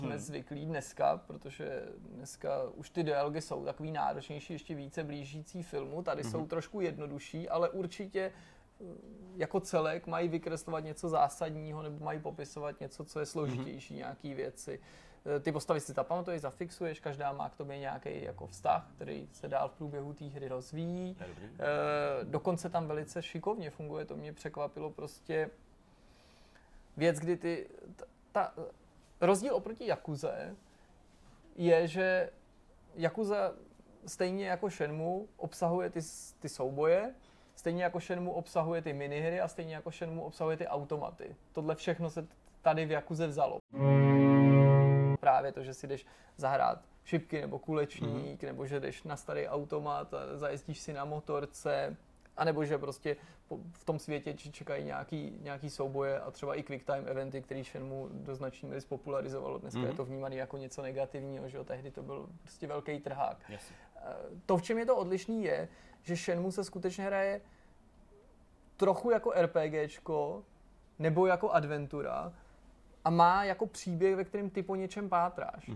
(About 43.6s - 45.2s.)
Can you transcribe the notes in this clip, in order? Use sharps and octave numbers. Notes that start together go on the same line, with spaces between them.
A#2 C#3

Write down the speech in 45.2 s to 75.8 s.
Právě to, že si jdeš zahrát šipky nebo kulečník, mm-hmm. nebo že jdeš na starý automat a zajezdíš si na motorce, anebo že prostě v tom světě čekají nějaký, nějaký souboje a třeba i quick time eventy, který Shenmue do značné míry spopularizovalo. Dneska mm-hmm. je mhm. to vnímané jako něco negativního, že jo, tehdy to byl prostě velký trhák. Yes. To, v čem je to odlišný, je, že Shenmue se skutečně hraje trochu jako RPGčko, nebo jako adventura, a má jako příběh, ve kterém ty po něčem pátráš, mm-hmm.